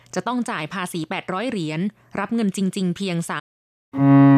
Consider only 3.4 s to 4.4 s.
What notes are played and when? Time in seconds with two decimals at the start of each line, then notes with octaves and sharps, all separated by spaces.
3.97 C#3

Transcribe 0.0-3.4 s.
จะต้องจ่ายภาษี 800 เหรียญ รับเงินจริง ๆ เพียง